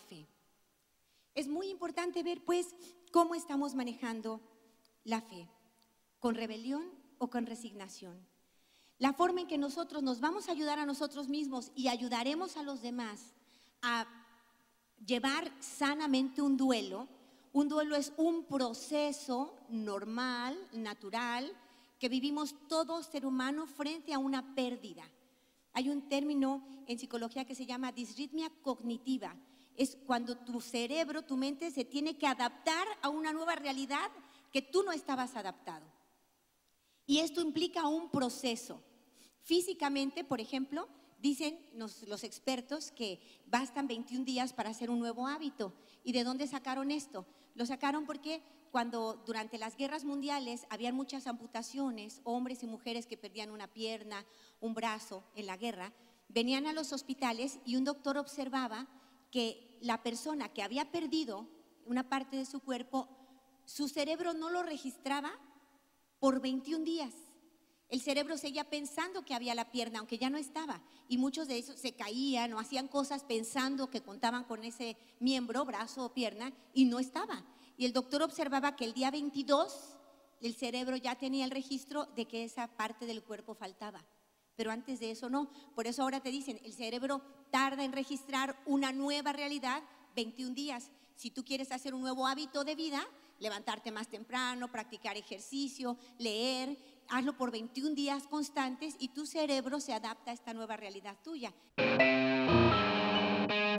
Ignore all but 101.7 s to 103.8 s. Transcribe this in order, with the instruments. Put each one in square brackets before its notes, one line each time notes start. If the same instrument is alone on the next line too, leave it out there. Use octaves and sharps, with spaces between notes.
[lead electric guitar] A#2 C#3 [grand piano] C5
[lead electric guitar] C3 [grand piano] E5 B6 E7
[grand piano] F2 A#2 [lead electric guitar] E4 D#5
[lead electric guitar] G2 G#3 [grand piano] E6
[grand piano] F#7
[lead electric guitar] G#3